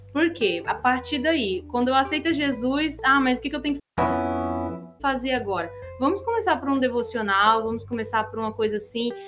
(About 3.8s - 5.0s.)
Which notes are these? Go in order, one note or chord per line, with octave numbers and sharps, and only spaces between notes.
F2 B3 C#4 E4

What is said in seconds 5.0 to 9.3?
fazer agora? Vamos começar por um devocional, vamos começar por uma coisa assim,